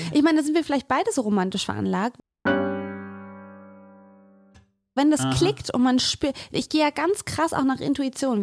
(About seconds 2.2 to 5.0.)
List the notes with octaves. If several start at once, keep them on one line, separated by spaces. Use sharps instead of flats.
G2 G3 C#4 F#6